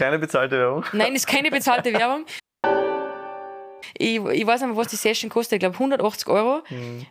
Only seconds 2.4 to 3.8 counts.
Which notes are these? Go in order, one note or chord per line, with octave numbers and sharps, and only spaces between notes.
G4 C#5 D5 G5 A5 F#6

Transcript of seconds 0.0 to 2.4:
Keine bezahlte Werbung? Nein, ist keine bezahlte Werbung.